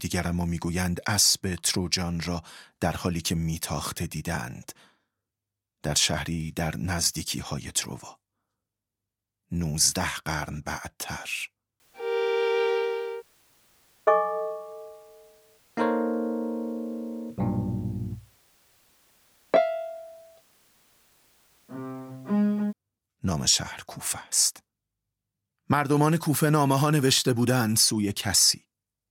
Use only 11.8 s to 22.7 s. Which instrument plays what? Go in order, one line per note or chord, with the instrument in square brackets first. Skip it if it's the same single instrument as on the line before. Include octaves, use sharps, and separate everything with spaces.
[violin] G4 A#4
[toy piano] A4 D#5 G#5 C#6 D6
[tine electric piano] A#3 D#4 A4 A#4 C5 C#5
B1 G2 A#2
[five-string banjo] E5 F5
[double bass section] C3
G#3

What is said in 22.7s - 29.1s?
نام شهر کوفه است. مردمان کوفه نامه ها نوشته بودند سوی کسی.